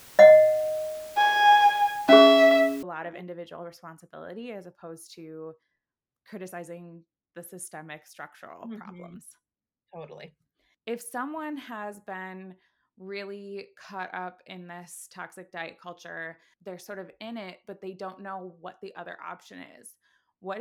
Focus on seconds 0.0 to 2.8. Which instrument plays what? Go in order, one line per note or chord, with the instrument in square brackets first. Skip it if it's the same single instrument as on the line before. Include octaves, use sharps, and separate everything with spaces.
[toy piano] D#5 F#5
[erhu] G#5
[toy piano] C#4 G#4 [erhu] E5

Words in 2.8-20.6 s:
lot of individual responsibility as opposed to criticizing the systemic structural mm-hmm. problems. Totally. If someone has been really caught up in this toxic diet culture, they're sort of in it, but they don't know what the other option is. What